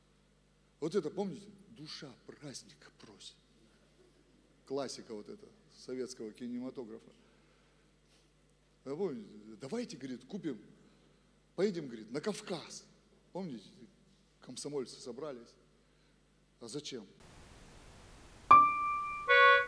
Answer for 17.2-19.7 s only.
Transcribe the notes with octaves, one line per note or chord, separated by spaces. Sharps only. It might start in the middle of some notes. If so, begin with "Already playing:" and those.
D6
B4 C#5 C#6